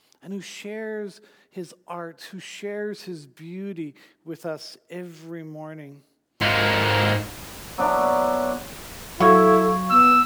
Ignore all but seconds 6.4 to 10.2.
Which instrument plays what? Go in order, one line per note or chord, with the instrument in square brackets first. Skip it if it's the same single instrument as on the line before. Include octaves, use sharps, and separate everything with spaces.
[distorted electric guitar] G#2 A#3
[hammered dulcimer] F#3 B3 D4 E4
[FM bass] F#3 [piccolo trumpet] E4 [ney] A4 [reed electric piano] F5 C#6 G#6
[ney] B3 [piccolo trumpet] E6